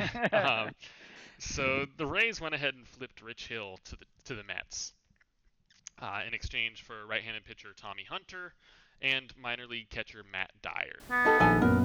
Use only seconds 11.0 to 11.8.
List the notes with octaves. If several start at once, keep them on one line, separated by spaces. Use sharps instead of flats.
B3
D#4 G4 A4
A#1 D#3 A4 G#5 A5
F#2 A#2 B3 A#4